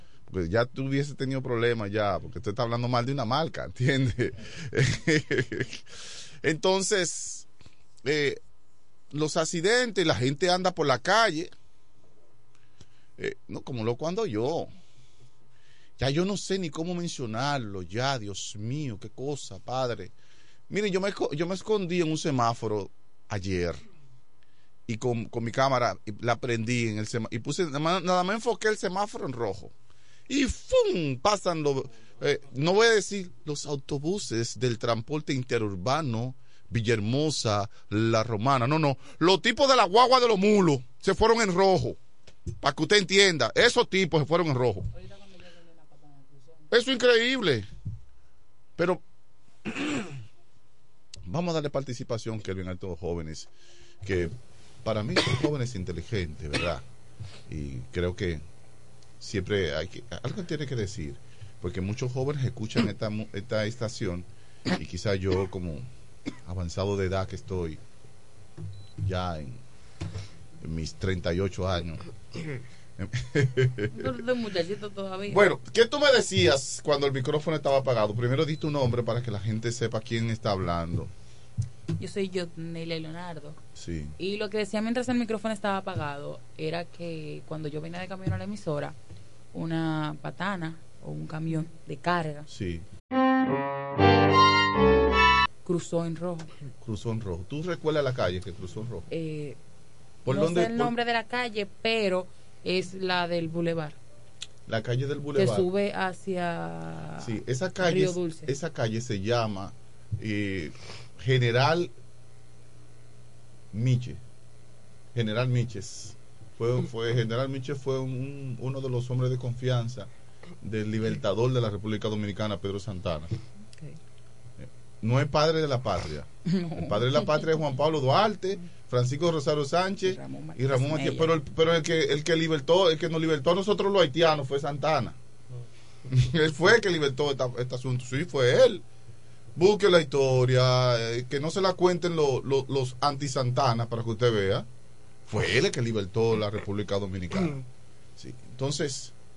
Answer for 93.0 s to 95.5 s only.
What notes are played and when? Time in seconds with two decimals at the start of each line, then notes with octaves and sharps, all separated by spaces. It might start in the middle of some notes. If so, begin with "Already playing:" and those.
93.14 C4
93.48 C#3
93.96 G2 D3 A#3 D4 G4
94.30 A#5 C6 F6
94.73 C2 C#4 A4
95.11 B5 C#6 E6 A6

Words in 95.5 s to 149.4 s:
cruzó en rojo. cruzó en rojo. ¿Tú recuerdas la calle que cruzó en rojo? Eh, ¿Por no dónde? sé el por- nombre de la calle, pero es la del bulevar. La calle del Que Boulevard. sube hacia Sí, esa calle, Río Dulce. esa calle se llama eh, General Miche. General Miches. Fue, fue, General Miche fue un- uno de los hombres de confianza del libertador de la República Dominicana, Pedro Santana. No es padre de la patria. El padre de la patria es Juan Pablo Duarte, Francisco Rosario Sánchez y Ramón. Pero, el, pero el, que, el que libertó, el que nos libertó a nosotros los haitianos fue Santana. él fue el que libertó esta- este asunto. Sí, fue él. Busque la historia, eh, que no se la cuenten lo- lo- los anti-Santana para que usted vea. Fue él el que libertó la República Dominicana. Sí. Entonces,